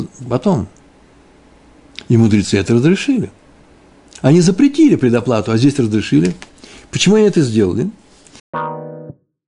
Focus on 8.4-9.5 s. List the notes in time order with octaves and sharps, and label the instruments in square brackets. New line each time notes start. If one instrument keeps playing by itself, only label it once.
[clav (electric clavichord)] D#3 A#3 B3 D#4 F#4 D5